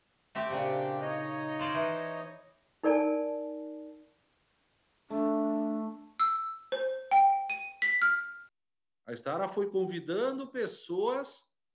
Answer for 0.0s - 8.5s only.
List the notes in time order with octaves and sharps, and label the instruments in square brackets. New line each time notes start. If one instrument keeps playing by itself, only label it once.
[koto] A3 C4 G4
[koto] A#2 C#3 [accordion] C4 D4 G4
[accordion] D#4 C#5 D#5
[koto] F4 C5 D5
E3
[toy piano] D#4 A#4 D5 G#5 A5
[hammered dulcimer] A3 [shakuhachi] D4
[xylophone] E6
C5
G5
D#7
B6
F6